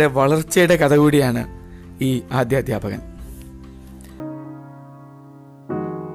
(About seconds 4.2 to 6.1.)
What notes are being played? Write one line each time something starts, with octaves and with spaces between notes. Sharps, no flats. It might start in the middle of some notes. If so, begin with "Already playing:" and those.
Already playing: C#3 C#4 D#4
D#4
F2 D#3 G#3 F#4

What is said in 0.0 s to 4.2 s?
വളർച്ചയുടെ കഥ കൂടിയാണ് ഈ ആദ്യാധ്യാപകൻ.